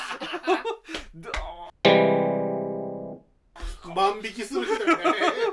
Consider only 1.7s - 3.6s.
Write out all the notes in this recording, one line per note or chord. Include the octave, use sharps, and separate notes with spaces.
C3 E3 G3 G#3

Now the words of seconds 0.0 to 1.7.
どう